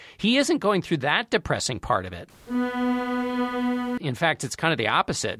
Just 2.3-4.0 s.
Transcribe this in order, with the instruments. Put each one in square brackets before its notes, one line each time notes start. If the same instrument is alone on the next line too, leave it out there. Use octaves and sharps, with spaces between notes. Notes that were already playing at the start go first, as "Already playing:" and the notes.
[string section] B3